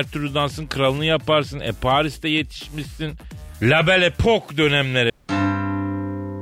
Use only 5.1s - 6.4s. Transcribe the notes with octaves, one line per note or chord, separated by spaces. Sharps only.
G2 C4 A5